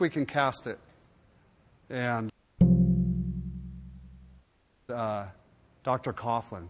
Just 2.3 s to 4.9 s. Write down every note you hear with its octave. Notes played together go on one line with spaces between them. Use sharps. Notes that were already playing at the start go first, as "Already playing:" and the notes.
C2 C3 F3 F#3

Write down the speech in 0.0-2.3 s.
we can cast it. And